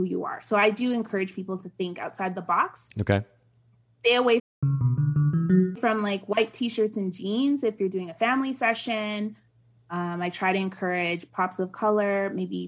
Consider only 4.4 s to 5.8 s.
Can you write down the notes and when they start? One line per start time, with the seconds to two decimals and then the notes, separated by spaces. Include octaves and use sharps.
4.63 C#3
4.81 B2
4.98 D3
5.16 D3
5.33 E3
5.50 F#3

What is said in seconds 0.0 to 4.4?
you are. So I do encourage people to think outside the box. Okay. Stay away